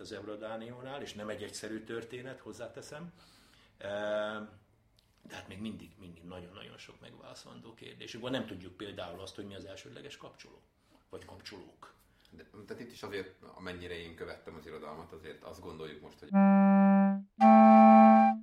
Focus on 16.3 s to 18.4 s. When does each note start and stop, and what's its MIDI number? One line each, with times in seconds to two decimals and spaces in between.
16.32 17.18 55
17.41 18.39 57
17.41 18.29 79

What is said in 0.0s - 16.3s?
az Eurodániónál, és nem egy egyszerű történet, hozzáteszem. Még mindig, mindig nagyon-nagyon sok megválaszolandó kérdés. Akkor nem tudjuk például azt, hogy mi az elsődleges kapcsoló, vagy kapcsolók. De, tehát itt is azért, amennyire én követtem az irodalmat, azért azt gondoljuk most, hogy